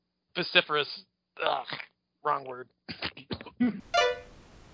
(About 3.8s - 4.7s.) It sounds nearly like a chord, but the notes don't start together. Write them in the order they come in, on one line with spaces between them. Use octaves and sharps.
F5 D5 B4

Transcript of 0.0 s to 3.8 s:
vociferous. Ugh, wrong word.